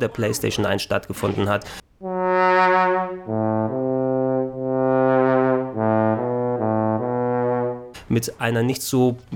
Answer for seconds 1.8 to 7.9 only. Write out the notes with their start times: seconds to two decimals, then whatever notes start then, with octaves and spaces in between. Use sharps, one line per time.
2.03 F#3
3.27 A2
3.69 C3
4.52 C3
5.75 A2
6.17 B2
6.59 A2
7.00 B2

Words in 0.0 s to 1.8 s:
der PlayStation 1 stattgefunden hat,